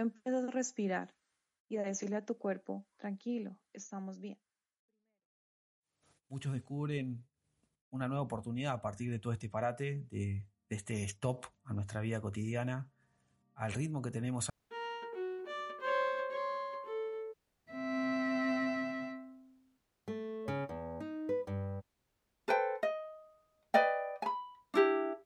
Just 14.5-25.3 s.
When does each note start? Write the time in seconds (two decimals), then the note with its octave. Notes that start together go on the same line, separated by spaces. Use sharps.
14.72 A#4
15.15 F#4
15.46 D5
15.80 C5 C#5
16.31 C#5 C6
16.85 A4
17.72 C4 E5
20.08 A3
20.48 C#3
20.69 E2
21.00 D#4
21.29 B4
21.47 G2
22.48 A4 B4 C5 G5
22.83 D#5
23.74 B4 D5 D#5 G5
24.22 G#5 B5
24.74 D4 E4 G4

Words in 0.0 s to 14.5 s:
empiezas a respirar y a decirle a tu cuerpo, tranquilo, estamos bien. Muchos descubren una nueva oportunidad a partir de todo este parate, de este stop a nuestra vida cotidiana, al ritmo que tenemos